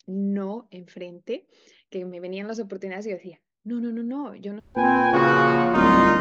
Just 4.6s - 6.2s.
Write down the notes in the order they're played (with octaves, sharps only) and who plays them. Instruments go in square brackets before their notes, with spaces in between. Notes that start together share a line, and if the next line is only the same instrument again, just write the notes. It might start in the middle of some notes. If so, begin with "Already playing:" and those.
[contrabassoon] A#2 [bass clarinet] C4 [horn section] B4 G5 G#5
[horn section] C#3 F3 F#4 [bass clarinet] F4
[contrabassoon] D1 [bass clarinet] C2 [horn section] A#2 D#4 F4